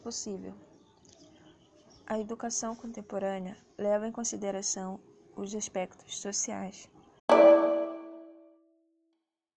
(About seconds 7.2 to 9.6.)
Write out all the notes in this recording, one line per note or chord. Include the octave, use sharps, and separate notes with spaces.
E4 D5